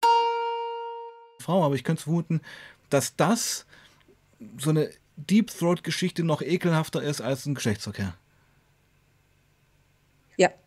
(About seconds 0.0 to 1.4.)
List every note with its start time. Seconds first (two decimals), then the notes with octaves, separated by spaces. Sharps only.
0.03 A#4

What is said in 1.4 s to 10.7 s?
Frau, aber ich könnte vermuten, dass das so eine Deep Throat-Geschichte noch ekelhafter ist als ein Geschlechtsverkehr. Ja.